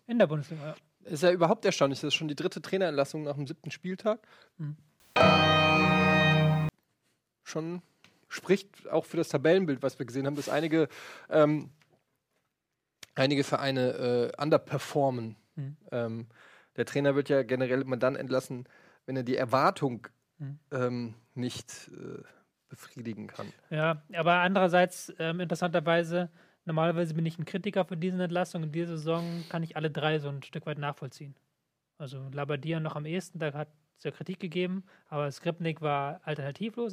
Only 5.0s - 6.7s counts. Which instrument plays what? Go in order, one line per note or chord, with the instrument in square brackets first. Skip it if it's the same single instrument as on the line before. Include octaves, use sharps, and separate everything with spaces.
[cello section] F#2 D#3 [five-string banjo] B3 E5 [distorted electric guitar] D#5 [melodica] G5